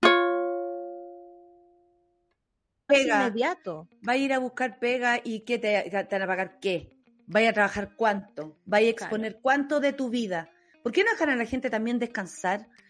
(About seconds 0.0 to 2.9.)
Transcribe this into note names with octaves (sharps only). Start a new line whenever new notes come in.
F4 C#5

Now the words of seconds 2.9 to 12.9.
pega. es inmediato. Va a ir a buscar pega y ¿qué te, te van a pagar qué? ¿Vaya a trabajar cuánto? ¿Vaya a exponer cuánto de tu vida? ¿Por qué no dejan a la gente también descansar?